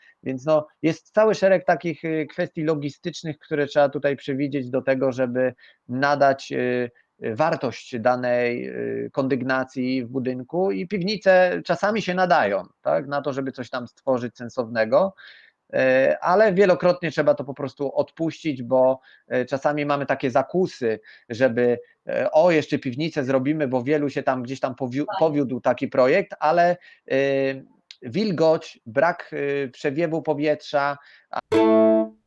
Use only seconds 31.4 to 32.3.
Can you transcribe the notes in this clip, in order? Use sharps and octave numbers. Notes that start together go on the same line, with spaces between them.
A3 E4 A4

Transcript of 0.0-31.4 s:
Więc no, jest cały szereg takich y, kwestii logistycznych, które trzeba tutaj przewidzieć do tego, żeby nadać y, y, wartość danej kondygnacji w budynku i piwnice czasami się nadają tak, na to, żeby coś tam stworzyć sensownego, ale wielokrotnie trzeba to po prostu odpuścić, bo e, czasami mamy takie zakusy, żeby e, o, jeszcze piwnicę zrobimy, bo wielu się tam gdzieś tam powió- powiódł taki projekt, ale wilgoć, brak y, przewiewu powietrza,